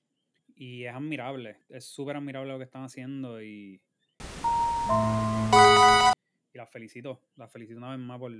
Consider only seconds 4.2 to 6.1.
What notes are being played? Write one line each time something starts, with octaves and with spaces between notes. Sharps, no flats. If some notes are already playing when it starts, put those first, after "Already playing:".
A#5
A2 E5 C6
G#4 F#5 B5 D#6